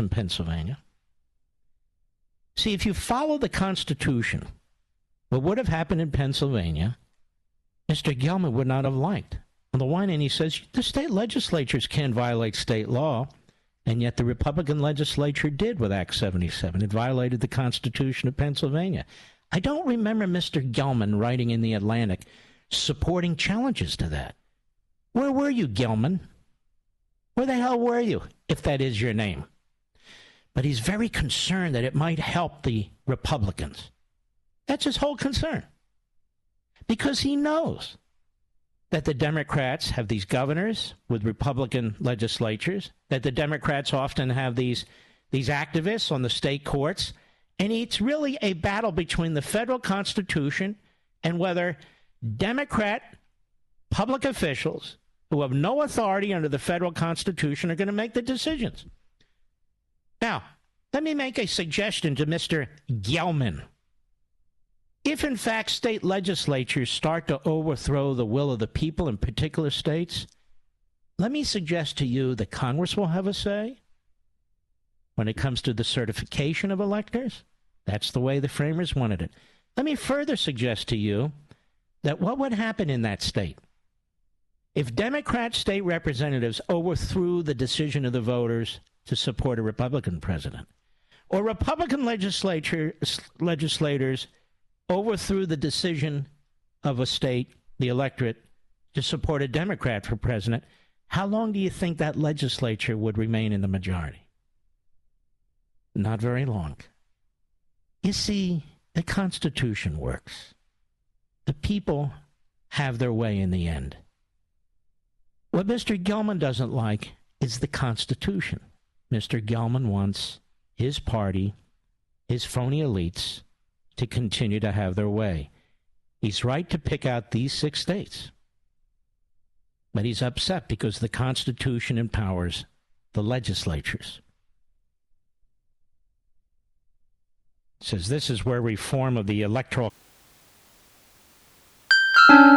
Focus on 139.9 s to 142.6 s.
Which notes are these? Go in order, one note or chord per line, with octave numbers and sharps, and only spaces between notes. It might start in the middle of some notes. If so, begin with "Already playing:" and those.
G6
E6 F6 G6
C#4 D4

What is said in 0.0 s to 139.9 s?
in Pennsylvania. See, if you follow the Constitution, what would have happened in Pennsylvania, Mr. Gellman would not have liked. On the one hand, he says the state legislatures can violate state law, and yet the Republican legislature did with Act 77. It violated the Constitution of Pennsylvania. I don't remember Mr. Gellman writing in the Atlantic supporting challenges to that. Where were you, Gellman? Where the hell were you, if that is your name? But he's very concerned that it might help the Republicans. That's his whole concern. Because he knows that the Democrats have these governors with Republican legislatures, that the Democrats often have these, these activists on the state courts. And it's really a battle between the federal Constitution and whether Democrat public officials who have no authority under the federal Constitution are going to make the decisions. Now, let me make a suggestion to Mr. Gellman. If, in fact, state legislatures start to overthrow the will of the people in particular states, let me suggest to you that Congress will have a say when it comes to the certification of electors. That's the way the framers wanted it. Let me further suggest to you that what would happen in that state if Democrat state representatives overthrew the decision of the voters to support a Republican president, or Republican legislature legislators overthrew the decision of a state, the electorate, to support a Democrat for president, how long do you think that legislature would remain in the majority? Not very long. You see, the Constitution works. The people have their way in the end. What Mr. Gellman doesn't like is the Constitution. Mr. Gellman wants his party, his phony elites, to continue to have their way. He's right to pick out these six states. But he's upset because the Constitution empowers the legislatures. says this is where reform of the Electoral